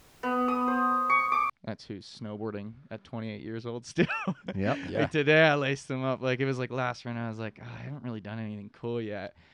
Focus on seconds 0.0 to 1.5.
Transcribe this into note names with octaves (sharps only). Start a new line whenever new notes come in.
B3
D#6
C5
C#6
D6